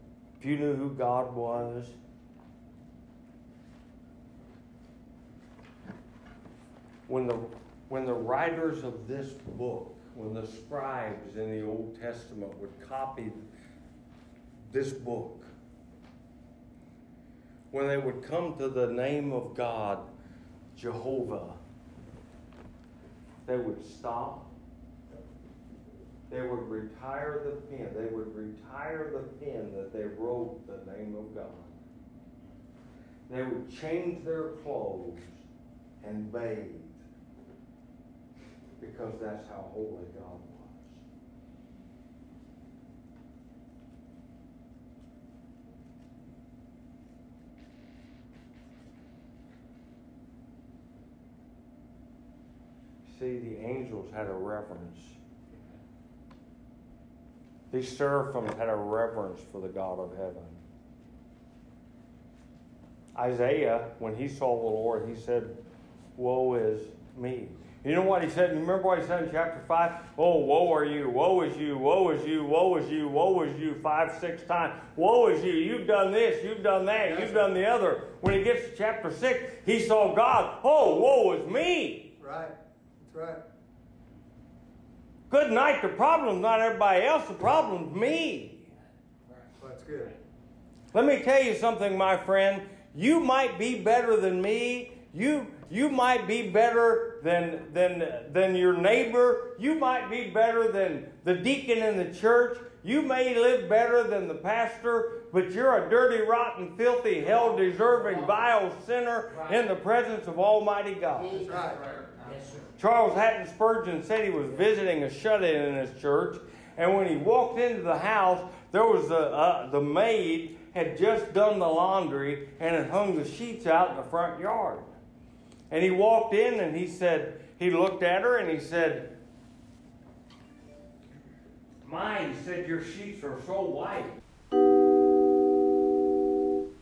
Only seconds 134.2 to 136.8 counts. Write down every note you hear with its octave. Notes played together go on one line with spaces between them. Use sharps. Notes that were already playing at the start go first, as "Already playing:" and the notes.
B3 D#4 G4 B4 F#5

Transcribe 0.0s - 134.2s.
If you knew who God was, when the when the writers of this book, when the scribes in the Old Testament would copy this book, when they would come to the name of God, Jehovah, they would stop. They would retire the pen. They would retire the pen that they wrote the name of God. They would change their clothes and bathe because that's how holy God was. See, the angels had a reverence. These seraphims had a reverence for the God of heaven. Isaiah, when he saw the Lord, he said, Woe is me. You know what he said? Remember what he said in chapter 5? Oh, woe are you, woe is you, woe is you, woe is you, woe is you, five, six times. Woe is you, you've done this, you've done that, you've done the other. When he gets to chapter 6, he saw God. Oh, woe is me. Right. That's right. Good night. The problem's not everybody else, the problem's me. Well, that's good. Let me tell you something, my friend. You might be better than me. You you might be better than than than your neighbor. You might be better than the deacon in the church. You may live better than the pastor, but you're a dirty, rotten, filthy, hell deserving, vile sinner in the presence of Almighty God. That's right. Yes. Charles Haddon Spurgeon said he was visiting a shut-in in his church, and when he walked into the house, there was a, uh, the maid had just done the laundry and had hung the sheets out in the front yard. And he walked in and he said, he looked at her and he said, My, he said, your sheets are so white.